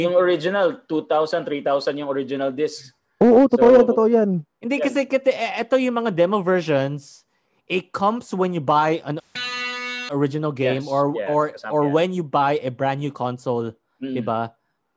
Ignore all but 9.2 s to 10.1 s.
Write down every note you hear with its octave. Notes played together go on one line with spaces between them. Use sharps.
B3